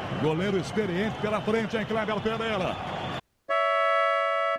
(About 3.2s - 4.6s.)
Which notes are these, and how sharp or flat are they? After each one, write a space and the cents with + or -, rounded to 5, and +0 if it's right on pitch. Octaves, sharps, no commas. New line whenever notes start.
C#5 +25 E5 +0